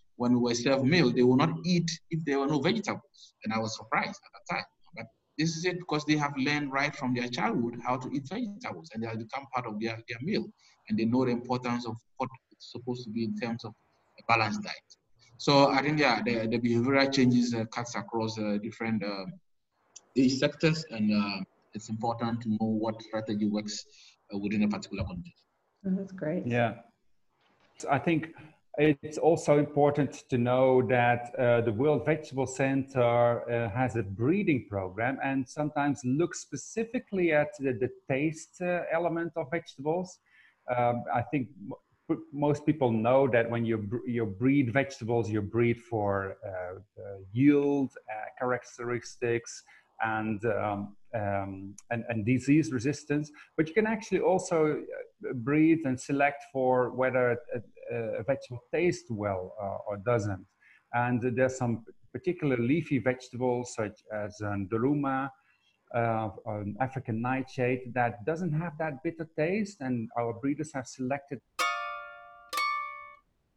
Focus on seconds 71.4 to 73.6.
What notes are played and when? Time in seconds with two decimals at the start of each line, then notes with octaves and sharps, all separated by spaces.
71.59 D5 F5 C#6 D#6
72.53 D5 C#6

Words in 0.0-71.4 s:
when we were served meal, they will not eat if there were no vegetables. And I was surprised at that time. But this is it because they have learned right from their childhood how to eat vegetables and they have become part of their, their meal. And they know the importance of what it's supposed to be in terms of a balanced diet. So I think, yeah, the, the behavioral changes uh, cuts across uh, different uh, sectors and uh, it's important to know what strategy works uh, within a particular context. Oh, that's great. Yeah. I think it's also important to know that uh, the World Vegetable Center uh, has a breeding program and sometimes looks specifically at the, the taste uh, element of vegetables. Um, I think most people know that when you you breed vegetables, you breed for uh, yield uh, characteristics and um, um, and, and, disease resistance. But you can actually also uh, breed and select for whether a, a vegetable tastes well uh, or doesn't. And there's some particular leafy vegetables such as um, duruma, uh, um, African nightshade that doesn't have that bitter taste, and our breeders have selected